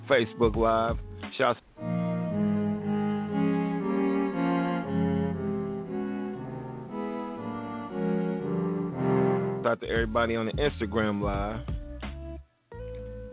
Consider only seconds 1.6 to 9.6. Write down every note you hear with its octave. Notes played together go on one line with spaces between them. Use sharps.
A#2 F3 A#3 D#4
G#2 E3 G#3
G#2 D#3 G#3
F3 G#3 C#4
G3 A#3 C#4
F3 A#3 C#4
F#2 C#3 F3 G#3
C3 E3 G#3
B2 G#3 C#4 F#4
D2 C3 D#3
G#3 B3 E4 G#4 B4
A2 F#3 A#3 D4
F3 G#3 C#4 F#4 A#4
G2 D3 F3
F2 C3 D#3 G3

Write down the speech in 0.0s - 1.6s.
Facebook Live. Shouts